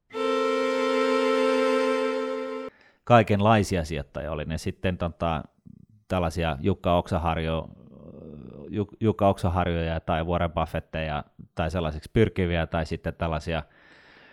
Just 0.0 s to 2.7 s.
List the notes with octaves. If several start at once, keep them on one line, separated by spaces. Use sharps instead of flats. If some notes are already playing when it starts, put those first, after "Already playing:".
C4 A4 A#4 C5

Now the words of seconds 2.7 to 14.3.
kaikenlaisia sijoittajia, oli ne sitten tota, tällaisia Jukka Oksaharjo, Juk- Jukka Oksaharjoja tai Warren Buffetteja tai sellaisiksi pyrkiviä tai sitten tällaisia